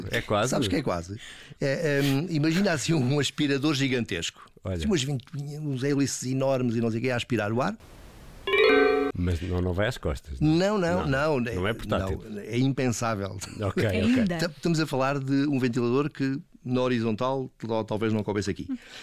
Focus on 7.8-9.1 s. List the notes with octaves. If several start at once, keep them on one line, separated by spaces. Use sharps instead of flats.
G4
G#4
A4
B4
C#4